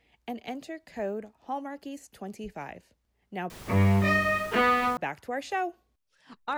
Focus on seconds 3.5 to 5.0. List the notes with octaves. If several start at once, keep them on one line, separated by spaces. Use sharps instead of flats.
G2
D#5
B3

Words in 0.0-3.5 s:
and enter code hallmarkies25. Now